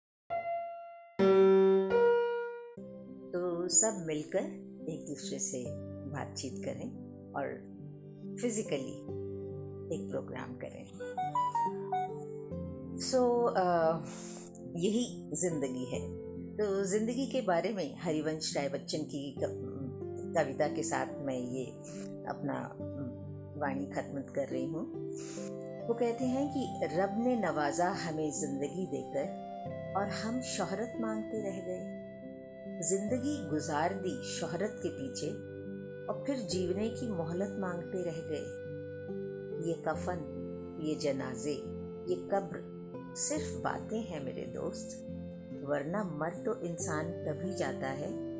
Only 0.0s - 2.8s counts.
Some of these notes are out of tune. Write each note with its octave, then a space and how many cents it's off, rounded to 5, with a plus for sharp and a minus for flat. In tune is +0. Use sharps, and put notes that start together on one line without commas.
F5 -40
G3 -35
A#4 +30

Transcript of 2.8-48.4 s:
तो सब मिलकर एक दूसरे से बातचीत करें और फिज़िकली एक प्रोग्राम करें। सो so, uh, यही ज़िंदगी है। तो ज़िंदगी के बारे में हरिवंश राय बच्चन की कविता के साथ मैं ये अपना वाणी खत्म कर रही हूँ। वो कहते हैं कि रब ने नवाजा हमें ज़िंदगी देकर और हम शोहरत मांगते रह गए। ज़िंदगी गुजार दी शोहरत के पीछे और फिर जीवने की मोहलत मांगते रह गए। ये कफन, ये जनाजे, ये कब्र सिर्फ़ बातें हैं मेरे दोस्त, वरना मर तो इंसान तभी जाता है